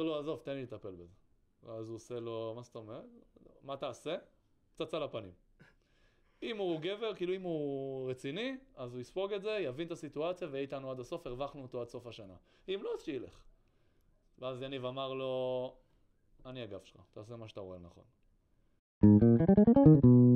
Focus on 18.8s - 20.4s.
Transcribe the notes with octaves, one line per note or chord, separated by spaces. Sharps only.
G#2
A#2
E3
G3
G#3
A#3
C#4
D#3
C#3
B2